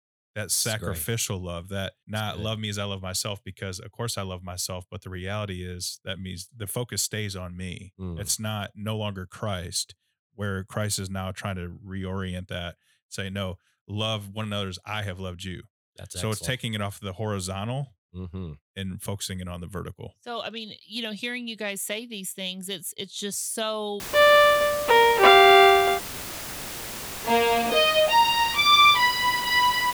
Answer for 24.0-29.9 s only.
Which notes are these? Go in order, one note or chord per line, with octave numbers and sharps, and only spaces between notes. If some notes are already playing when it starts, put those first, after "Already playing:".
D5
A#4
G4 F5
A#3
D#5
A#5
D6
B5
B5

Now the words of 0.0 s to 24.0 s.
that sacrificial love, that not love me as I love myself, because of course I love myself. But the reality is that means the focus stays on me. Mm. It's not no longer Christ, where Christ is now trying to reorient that, say, no, love one another as I have loved you. That's so it's taking it off the horizontal hmm and focusing it on the vertical. So I mean, you know, hearing you guys say these things, it's it's just so